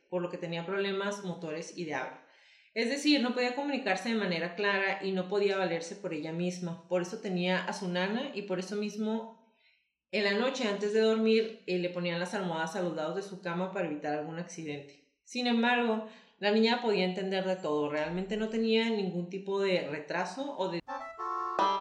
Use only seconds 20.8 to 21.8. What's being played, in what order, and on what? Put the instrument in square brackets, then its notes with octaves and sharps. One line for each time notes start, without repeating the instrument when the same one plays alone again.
[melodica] C4 C#4 A5
E5
F4 F#4 A4
[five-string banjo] G3 [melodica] D#4 G#4 A4